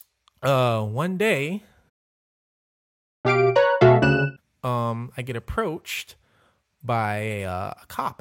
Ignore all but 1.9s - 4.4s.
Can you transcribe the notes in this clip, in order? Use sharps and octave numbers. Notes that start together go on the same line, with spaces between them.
B2 G4 F5 D7
B4 C#5 A#5 F#6
B2 G#3 F#4 A4 E5 F5
D2 C#3 F#6 E7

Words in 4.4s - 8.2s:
um, I get approached by a, uh, a cop.